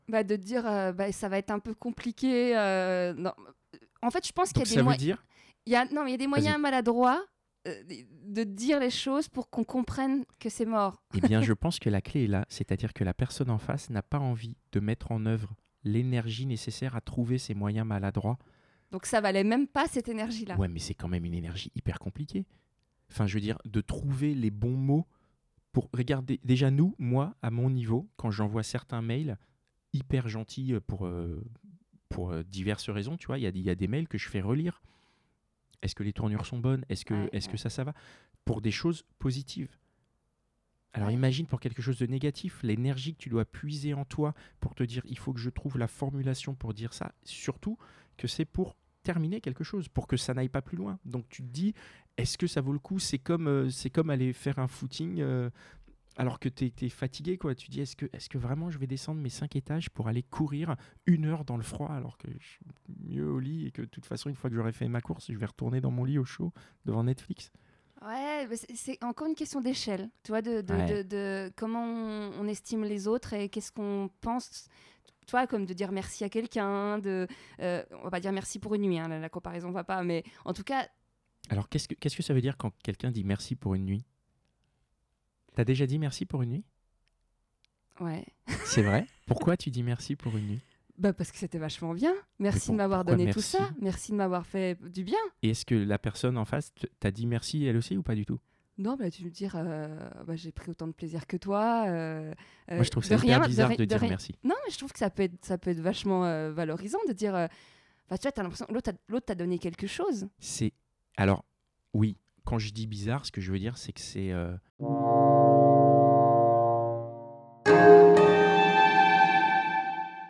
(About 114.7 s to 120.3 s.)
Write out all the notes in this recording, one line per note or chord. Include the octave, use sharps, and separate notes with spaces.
A#2 C#3
F3 D#4 G#4
D#5 G5 A5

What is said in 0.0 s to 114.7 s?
Bah, de te dire, euh, bah, ça va être un peu compliqué. euh, non. En fait, je pense qu'il y a des ça moyens. Il y a... Non, mais il y a des moyens maladroits euh, de dire les choses pour qu'on comprenne que c'est mort. Eh bien, je pense que la clé est là, c'est-à-dire que la personne en face n'a pas envie de mettre en œuvre l'énergie nécessaire à trouver ces moyens maladroits. Donc ça valait même pas cette énergie-là. Ouais, mais c'est quand même une énergie hyper compliquée. Enfin, je veux dire, de trouver les bons mots pour regarder. Déjà, nous, moi, à mon niveau, quand j'envoie certains mails hyper gentils pour, euh, pour euh, diverses raisons, tu vois, il y a, il y a des mails que je fais relire. Est-ce que les tournures sont bonnes? Est-ce que, Ouais, est-ce ouais. que ça, ça va? Pour des choses positives. Alors imagine pour quelque chose de négatif, l'énergie que tu dois puiser en toi pour te dire il faut que je trouve la formulation pour dire ça, surtout que c'est pour terminer quelque chose, pour que ça n'aille pas plus loin. Donc tu te dis est-ce que ça vaut le coup? C'est comme, euh, c'est comme aller faire un footing euh, alors que tu es, fatigué. quoi. Tu dis est-ce que, est que vraiment je vais descendre mes cinq étages pour aller courir une heure dans le froid alors que je suis mieux au lit et que de toute façon une fois que j'aurai fait ma course, je vais retourner dans mon lit au chaud devant Netflix? Ouais, c'est- c'est encore une question d'échelle, tu vois, de, de, Ouais. de- de comment on, on estime les autres et qu'est-ce qu'on pense, tu vois, comme de dire merci à quelqu'un, de, euh, on va pas dire merci pour une nuit, hein, la, la comparaison va pas, mais en tout cas, Alors, qu'est-ce que, qu'est-ce que ça veut dire quand quelqu'un dit merci pour une nuit? T'as déjà dit merci pour une nuit? Ouais, C'est vrai? Pourquoi tu dis merci pour une nuit? Bah parce que c'était vachement bien, merci de m'avoir donné tout ça, merci de m'avoir fait du bien. Et est-ce que la personne en face t'a dit merci elle aussi ou pas du tout? Non, bah, tu me dire, euh, bah, j'ai pris autant de plaisir que toi. euh, euh, Moi, je trouve ça rien- bizarre de, dire merci. Non, mais je trouve que ça peut être, ça peut être vachement euh, valorisant de dire. Enfin, tu vois, t'as l'impression que l'autre t'a- l'autre t'a donné quelque chose. C'est alors Oui, quand je dis bizarre, ce que je veux dire, c'est que c'est.